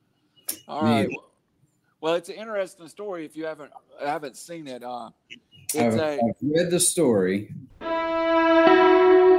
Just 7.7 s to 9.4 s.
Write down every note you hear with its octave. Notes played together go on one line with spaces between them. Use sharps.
E4
F#4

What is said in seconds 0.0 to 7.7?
All right. Well, it's an interesting story if you haven't haven't seen it. Uh, it's I've, a, I've read the story.